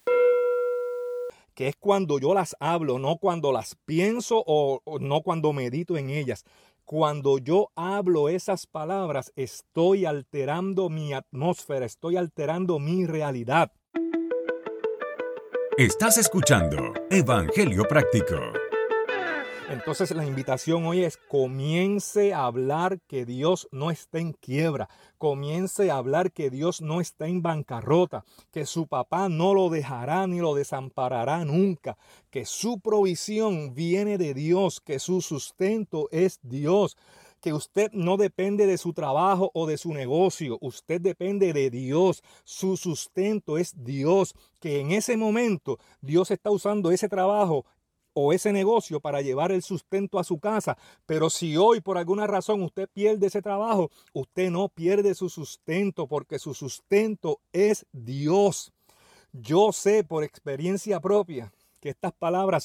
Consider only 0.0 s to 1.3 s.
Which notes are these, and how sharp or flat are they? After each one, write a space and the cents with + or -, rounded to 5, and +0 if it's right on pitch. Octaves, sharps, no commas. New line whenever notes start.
B4 -15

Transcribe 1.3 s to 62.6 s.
que es cuando yo las hablo, no cuando las pienso o, no cuando medito en ellas. Cuando yo hablo esas palabras, estoy alterando mi atmósfera, estoy alterando mi realidad. Estás escuchando Evangelio Práctico. Entonces la invitación hoy es comience a hablar que Dios no está en quiebra, comience a hablar que Dios no está en bancarrota, que su papá no lo dejará ni lo desamparará nunca, que su provisión viene de Dios, que su sustento es Dios que usted no depende de su trabajo o de su negocio, usted depende de Dios, su sustento es Dios, que en ese momento Dios está usando ese trabajo o ese negocio para llevar el sustento a su casa. Pero si hoy por alguna razón usted pierde ese trabajo, usted no pierde su sustento porque su sustento es Dios. Yo sé por experiencia propia que estas palabras